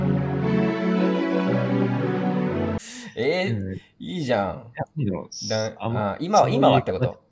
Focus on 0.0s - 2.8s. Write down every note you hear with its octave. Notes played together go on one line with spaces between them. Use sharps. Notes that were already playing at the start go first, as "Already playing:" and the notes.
Already playing: E2 C#3 F#3
F#3 A3 E4 A4
F#3 C#4 E4 B4
B2 G3 C#4
D3 F#3 B3
F#2 E3 A3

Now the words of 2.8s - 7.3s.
えー？うんいいいじゃん。やなんだろうだあんまあ今は今はってこと？